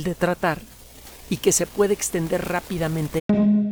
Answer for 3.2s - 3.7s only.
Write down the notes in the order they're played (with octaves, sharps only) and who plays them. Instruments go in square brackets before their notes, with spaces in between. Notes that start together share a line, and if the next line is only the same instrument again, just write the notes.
[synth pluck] G#3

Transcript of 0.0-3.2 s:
de tratar y que se puede extender rápidamente